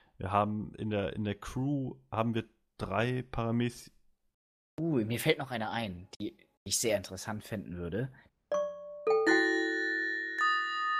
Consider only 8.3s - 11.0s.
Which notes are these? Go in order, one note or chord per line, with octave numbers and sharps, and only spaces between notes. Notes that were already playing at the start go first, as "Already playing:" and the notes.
D5 C#6
A4 G5
E4 F#4 G5 F#6 A6 A#6
D#6 A6